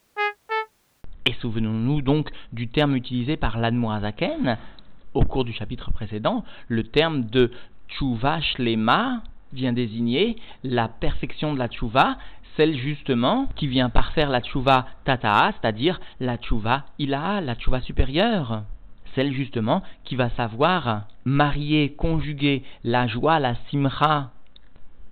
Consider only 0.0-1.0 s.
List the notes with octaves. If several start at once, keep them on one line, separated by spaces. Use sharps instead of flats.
G#4
A4